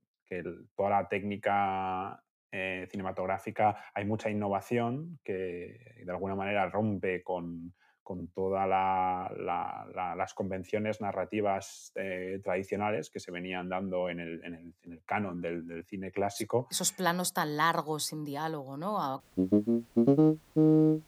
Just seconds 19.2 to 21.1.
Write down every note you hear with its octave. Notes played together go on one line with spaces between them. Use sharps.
F#2
G#2
A#2
A#2
C#3
D#3
D#3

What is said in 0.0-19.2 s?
que toda la técnica eh, cinematográfica hay mucha innovación que de alguna manera rompe con, con todas las convenciones narrativas eh, tradicionales que se venían dando en el, canon del, cine clásico. Esos planos tan largos sin diálogo, ¿no?